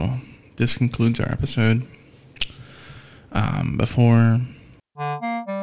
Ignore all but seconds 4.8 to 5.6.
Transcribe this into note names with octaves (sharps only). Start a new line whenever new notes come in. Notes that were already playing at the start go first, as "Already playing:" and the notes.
D3
A#3
G3